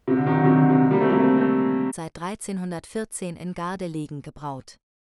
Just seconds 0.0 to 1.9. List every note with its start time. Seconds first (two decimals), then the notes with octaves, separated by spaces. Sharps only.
0.08 C3
0.17 D3
0.26 C3 D#3
0.35 D3 F#3
0.44 C3 D#3
0.57 D3
0.70 C3
0.82 D3
0.91 G3 A#3
1.00 A3 C4
1.10 G3 A#3
1.20 A3 C4
1.37 A3 C4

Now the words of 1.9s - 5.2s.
seit 1314 in Gardelegen gebraut.